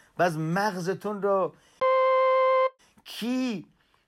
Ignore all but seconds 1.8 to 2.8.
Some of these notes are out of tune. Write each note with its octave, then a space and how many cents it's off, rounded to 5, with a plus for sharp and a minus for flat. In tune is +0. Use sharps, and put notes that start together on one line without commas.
C5 -5